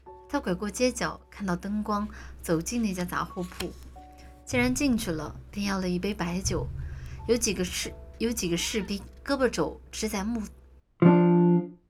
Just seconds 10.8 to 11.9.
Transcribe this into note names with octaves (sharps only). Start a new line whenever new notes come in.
F3 D4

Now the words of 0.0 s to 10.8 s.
他拐过街角，看到灯光，走进那家杂货铺。既然进去了，便要了一杯白酒。有几个士有几个士兵，胳膊肘支在木